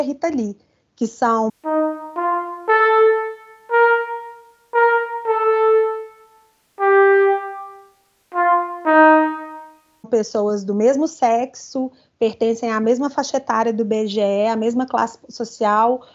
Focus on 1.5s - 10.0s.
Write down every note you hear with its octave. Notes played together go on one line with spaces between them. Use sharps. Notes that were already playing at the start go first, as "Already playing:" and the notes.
D#4
F4
A4
A#4
A#4
A4
G4
F4
D#4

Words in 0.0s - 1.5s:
Rita Lee, que são